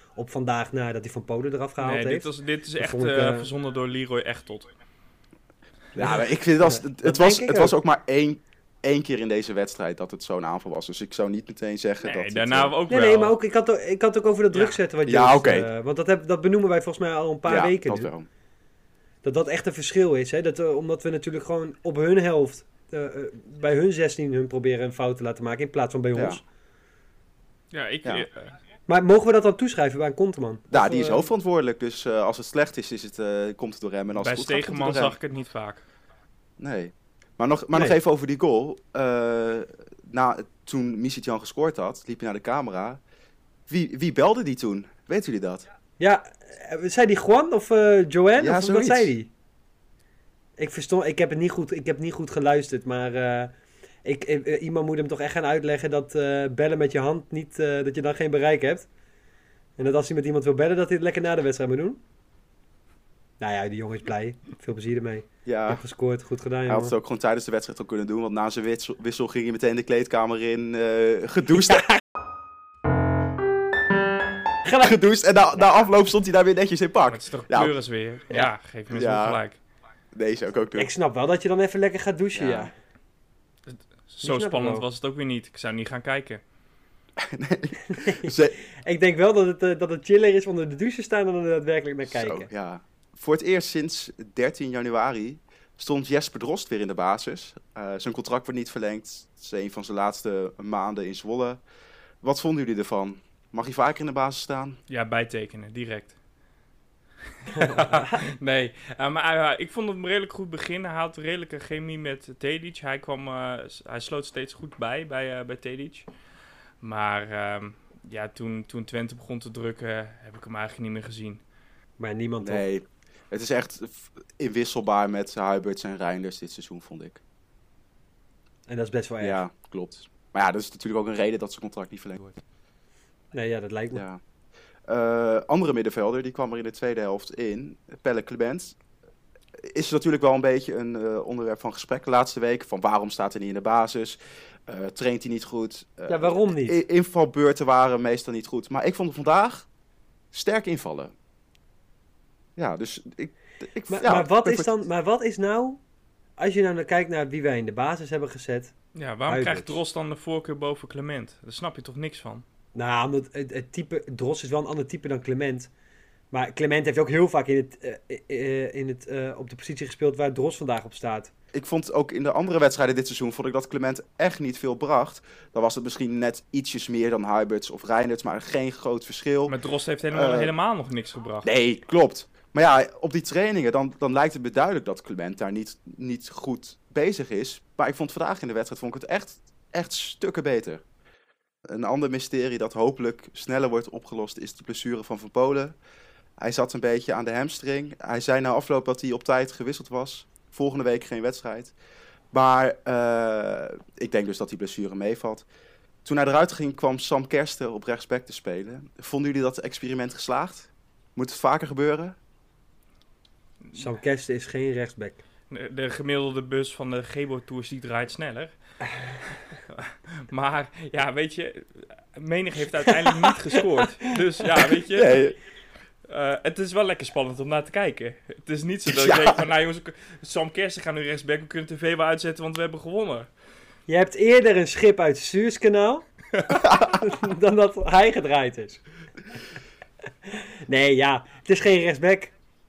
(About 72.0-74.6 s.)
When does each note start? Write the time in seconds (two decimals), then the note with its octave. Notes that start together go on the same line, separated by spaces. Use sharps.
72.15 D#6
72.84 F1
73.38 G4
73.73 A6
73.90 G3
74.20 G#6
74.46 A5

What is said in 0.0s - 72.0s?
Op vandaag nadat hij van Polen eraf gehaald Nee, dit, heeft. was, dit is Dat echt ik, eh, verzonnen door Leroy Echtot. Ja, maar ik vind het, was, Ja, het, dat was, denk ik het was ook. ook maar één, één keer in deze wedstrijd dat het zo'n aanval was. Dus ik zou niet meteen zeggen Nee, dat het, daarna eh, ook Nee, wel. nee, maar ook, ik, had, ook- ik had ook over dat Ja. druk zetten wat Ja, Joost, oké. eh, want dat, heb, dat benoemen wij volgens mij al een paar ja, weken dat nu. wel. Dat dat echt een verschil is. Hè? Dat, eh, omdat we natuurlijk gewoon op hun helft, eh, eh, bij hun 16 hun proberen een fout te laten maken in plaats van bij Ja. ons. Ja, ik... Ja. Maar mogen we dat dan toeschrijven bij een Konteman? Ja, die is hoofdverantwoordelijk. Dus eh, als het slecht is, is het, eh, komt het door hem. En als bij het goed gaat, komt het door hem. zag ik het niet vaak. Nee. Maar, nog, maar Nee. nog even over die goal. Eh, na, toen Misitjan gescoord had, liep hij naar de camera. Wie, wie belde die toen? Weten jullie dat? Ja, eh, zei die Juan of eh Joanne? Ja, of wat zei die? Ik verstond, ik heb het niet goed, ik heb niet goed geluisterd, maar eh, ik, iemand moet hem toch echt gaan uitleggen dat bellen met je hand niet, dat je dan geen bereik hebt. En dat als hij met iemand wil bellen, dat hij het lekker na de wedstrijd moet doen. Nou ja, die jongen is blij. Veel plezier ermee. Je Ja, hebt gescoord, goed gedaan hij had het ook gewoon tijdens de wedstrijd al kunnen doen. Want na zijn wissel, wissel ging hij meteen de kleedkamer in, eh gedoucht.